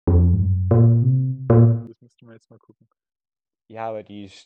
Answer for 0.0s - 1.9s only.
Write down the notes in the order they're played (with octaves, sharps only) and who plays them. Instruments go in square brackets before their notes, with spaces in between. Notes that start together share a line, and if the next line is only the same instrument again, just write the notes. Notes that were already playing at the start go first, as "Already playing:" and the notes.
[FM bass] F2
G#2
F#2
A#2
C3
A#2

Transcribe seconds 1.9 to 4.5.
Das müssten wir jetzt mal gucken. Ja, aber die,